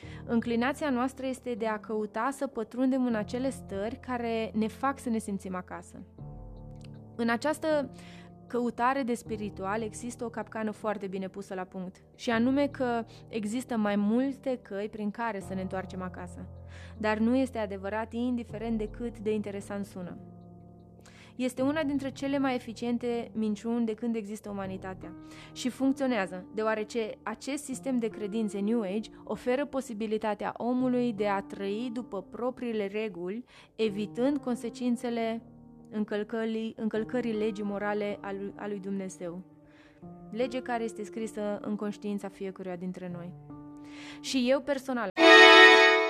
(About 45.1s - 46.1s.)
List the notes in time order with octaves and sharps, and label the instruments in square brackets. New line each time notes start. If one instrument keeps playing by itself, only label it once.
[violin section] E4 F#4 A4 D#6 A#6 C#7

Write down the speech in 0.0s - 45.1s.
înclinația noastră este de a căuta să pătrundem în acele stări care ne fac să ne simțim acasă. În această căutare de spiritual există o capcană foarte bine pusă la punct, și anume că există mai multe căi prin care să ne întoarcem acasă. Dar nu este adevărat indiferent de cât de interesant sună. Este una dintre cele mai eficiente minciuni de când există umanitatea și funcționează, deoarece acest sistem de credințe New Age oferă posibilitatea omului de a trăi după propriile reguli, evitând consecințele încălcării, încălcării legii morale a lui, a lui Dumnezeu. Lege care este scrisă în conștiința fiecăruia dintre noi. Și eu personal